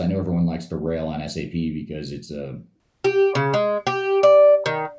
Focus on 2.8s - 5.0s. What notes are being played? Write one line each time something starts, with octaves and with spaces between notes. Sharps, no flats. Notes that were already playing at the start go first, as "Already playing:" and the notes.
G4
C#3
G#3
G4
D5
D#3